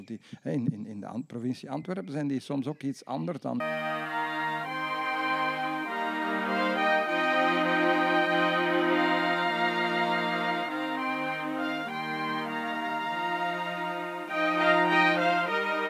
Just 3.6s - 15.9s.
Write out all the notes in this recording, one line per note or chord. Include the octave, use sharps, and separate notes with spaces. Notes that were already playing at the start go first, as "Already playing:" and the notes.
Already playing: D#3 A#3 D#4 D#5 G5
F5 A#5
D#3 C4 D#4 G5 C6
G3 A#3 D#4 F5 A#5
C5 F5
D#5 G5
F3 C4 D#4 D#5 G5
D#5 G5
F3 C4 D#4
F5 A#5
F3 A#3 D#4
D#3 C4 D#4 F5 A#5
G5 C6
F5 A#5
D#3 G3 A#3 D#4 G5 C6
F5 A#5
F3 D#4
F3 D#4 D#5 G5
F5 A#5
D#5 G5
C5 F5
G3 D#4 A#4 D#5